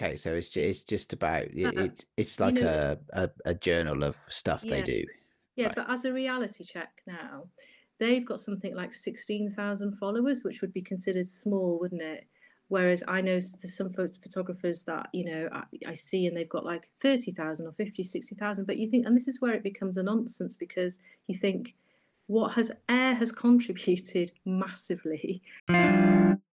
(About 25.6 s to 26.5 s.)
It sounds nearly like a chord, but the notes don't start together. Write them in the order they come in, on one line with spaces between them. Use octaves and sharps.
F3 F4 E4 D4 G3